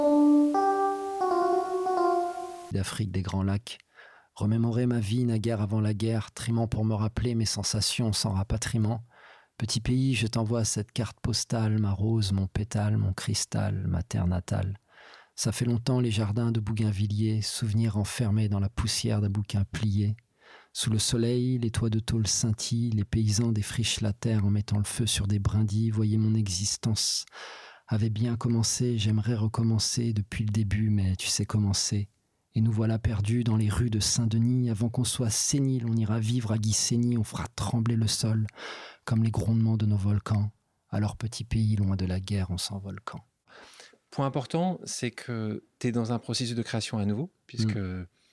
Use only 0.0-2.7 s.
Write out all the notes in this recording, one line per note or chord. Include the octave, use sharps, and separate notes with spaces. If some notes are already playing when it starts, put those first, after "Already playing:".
Already playing: D4
G4
F#4
F4
F#4
F#4
F#4
F4